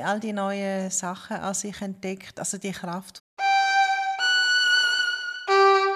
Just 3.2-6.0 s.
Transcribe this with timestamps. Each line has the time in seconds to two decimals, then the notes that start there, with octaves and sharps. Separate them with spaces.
3.40 G5
4.20 F#6
5.48 G4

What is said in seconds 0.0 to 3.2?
all die neuen Sachen an sich entdeckt, also die Kraft,